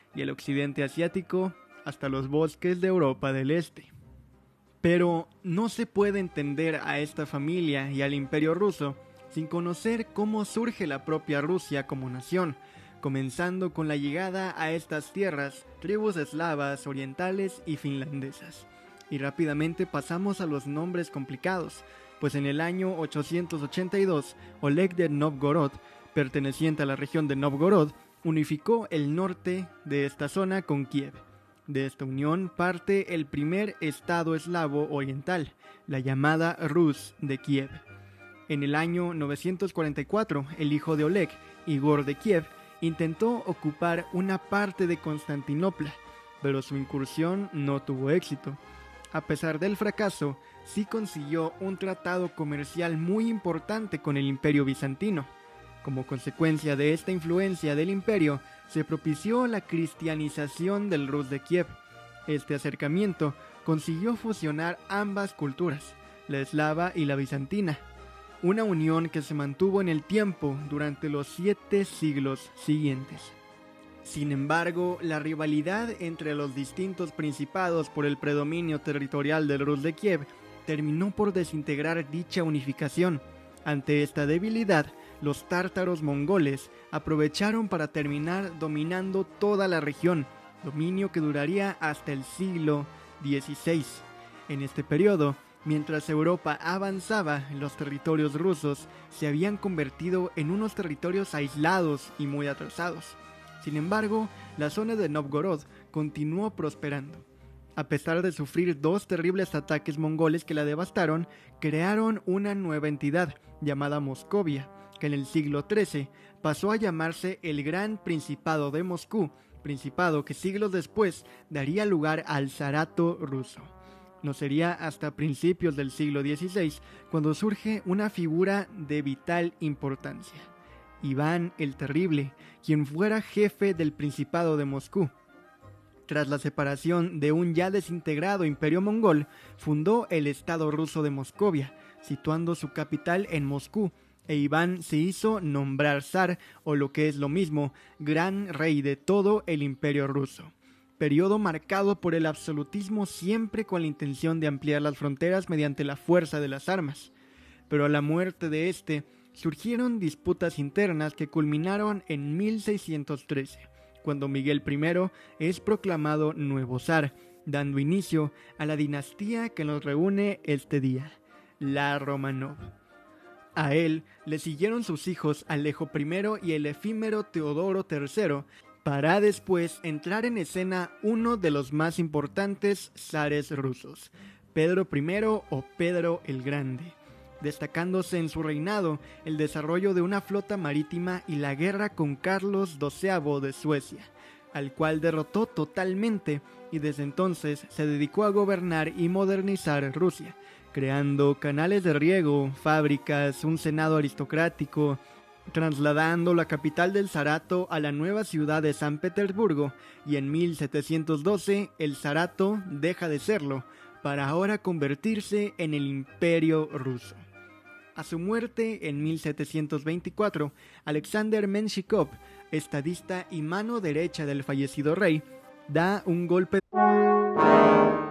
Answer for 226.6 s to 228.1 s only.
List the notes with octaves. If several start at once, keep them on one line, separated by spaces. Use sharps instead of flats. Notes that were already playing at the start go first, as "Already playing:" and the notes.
G#3 F#4
E2 A2 D3 D#3 G3 A3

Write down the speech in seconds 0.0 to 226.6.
y el occidente asiático, hasta los bosques de Europa del Este. Pero no se puede entender a esta familia y al imperio ruso sin conocer cómo surge la propia Rusia como nación, comenzando con la llegada a estas tierras tribus eslavas, orientales y finlandesas. Y rápidamente pasamos a los nombres complicados, pues en el año 882 Oleg de Novgorod, perteneciente a la región de Novgorod, unificó el norte de esta zona con Kiev. De esta unión parte el primer estado eslavo oriental, la llamada Rus de Kiev. En el año 944, el hijo de Oleg, Igor de Kiev, intentó ocupar una parte de Constantinopla, pero su incursión no tuvo éxito. A pesar del fracaso, sí consiguió un tratado comercial muy importante con el imperio bizantino. Como consecuencia de esta influencia del imperio, se propició la cristianización del Rus de Kiev. Este acercamiento consiguió fusionar ambas culturas, la eslava y la bizantina, una unión que se mantuvo en el tiempo durante los siete siglos siguientes. Sin embargo, la rivalidad entre los distintos principados por el predominio territorial del Rus de Kiev terminó por desintegrar dicha unificación. Ante esta debilidad, los tártaros mongoles aprovecharon para terminar dominando toda la región, dominio que duraría hasta el siglo XVI. En este periodo, Mientras Europa avanzaba, los territorios rusos se habían convertido en unos territorios aislados y muy atrasados. Sin embargo, la zona de Novgorod continuó prosperando. A pesar de sufrir dos terribles ataques mongoles que la devastaron, crearon una nueva entidad llamada Moscovia, que en el siglo XIII pasó a llamarse el Gran Principado de Moscú, principado que siglos después daría lugar al Zarato ruso. No sería hasta principios del siglo XVI cuando surge una figura de vital importancia. Iván el Terrible, quien fuera jefe del Principado de Moscú. Tras la separación de un ya desintegrado imperio mongol, fundó el Estado ruso de Moscovia, situando su capital en Moscú, e Iván se hizo nombrar zar, o lo que es lo mismo, gran rey de todo el imperio ruso periodo marcado por el absolutismo siempre con la intención de ampliar las fronteras mediante la fuerza de las armas. Pero a la muerte de este surgieron disputas internas que culminaron en 1613, cuando Miguel I es proclamado nuevo zar, dando inicio a la dinastía que nos reúne este día, la Romanov. A él le siguieron sus hijos Alejo I y el efímero Teodoro III, para después entrar en escena uno de los más importantes zares rusos, Pedro I o Pedro el Grande, destacándose en su reinado el desarrollo de una flota marítima y la guerra con Carlos XII de Suecia, al cual derrotó totalmente y desde entonces se dedicó a gobernar y modernizar Rusia, creando canales de riego, fábricas, un senado aristocrático, trasladando la capital del Zarato a la nueva ciudad de San Petersburgo y en 1712 el Zarato deja de serlo para ahora convertirse en el imperio ruso. A su muerte en 1724, Alexander Menshikov, estadista y mano derecha del fallecido rey, da un golpe